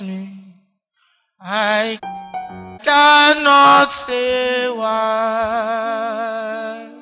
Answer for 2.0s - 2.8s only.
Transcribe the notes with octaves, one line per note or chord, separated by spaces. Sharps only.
F#3 G5
F#5
F#2